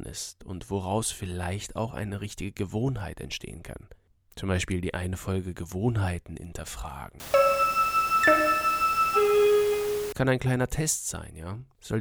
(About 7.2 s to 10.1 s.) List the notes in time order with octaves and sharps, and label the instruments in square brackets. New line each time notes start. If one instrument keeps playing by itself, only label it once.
[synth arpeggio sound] C#5 [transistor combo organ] E6
[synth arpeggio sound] D#4 A6
[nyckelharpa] G#4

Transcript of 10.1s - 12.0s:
Kann ein kleiner Test sein, ja? Soll